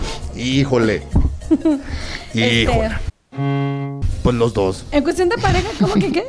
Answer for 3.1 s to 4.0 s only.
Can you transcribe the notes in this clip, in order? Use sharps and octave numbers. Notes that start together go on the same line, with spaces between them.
C#3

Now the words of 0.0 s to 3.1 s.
Híjole. Este.